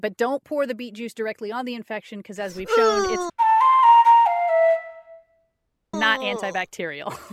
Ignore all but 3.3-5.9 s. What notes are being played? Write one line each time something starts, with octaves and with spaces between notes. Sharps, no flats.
A#5
A5
C6
A#5
A#5
F5
E5